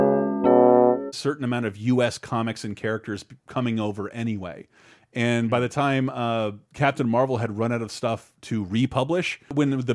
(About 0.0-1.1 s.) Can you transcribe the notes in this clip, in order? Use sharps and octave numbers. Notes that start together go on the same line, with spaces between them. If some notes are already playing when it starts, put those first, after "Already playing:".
Already playing: C#3 G#3 C#4 F#4 B4
B2 C#4 G#4 C#5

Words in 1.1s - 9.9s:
certain amount of U.S. comics and characters coming over anyway. And by the time uh, Captain Marvel had run out of stuff to republish, when the